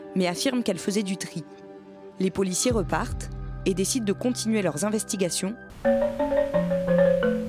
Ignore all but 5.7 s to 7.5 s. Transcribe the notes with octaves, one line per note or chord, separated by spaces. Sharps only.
A#3 C#5
D5
C#4 D5
C#5
D5
F3 D5
C#5
F3 C5
C#5
C5
A3 B4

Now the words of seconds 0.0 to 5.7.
mais affirme qu'elle faisait du tri. Les policiers repartent et décident de continuer leurs investigations